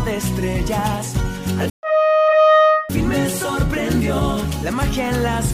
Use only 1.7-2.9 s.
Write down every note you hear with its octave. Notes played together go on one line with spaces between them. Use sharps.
D#5
D#5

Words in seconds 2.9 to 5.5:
fin me sorprendió la magia en las